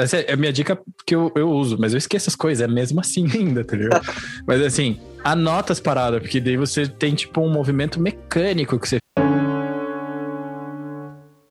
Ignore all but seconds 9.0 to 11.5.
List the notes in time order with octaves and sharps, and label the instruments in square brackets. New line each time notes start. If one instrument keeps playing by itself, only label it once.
[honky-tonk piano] D3 C#4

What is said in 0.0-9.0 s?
Essa é a minha dica que eu, eu uso, mas eu esqueço as coisas, é mesmo assim ainda, tá ligado? mas assim, anota as paradas, porque daí você tem tipo um movimento mecânico que você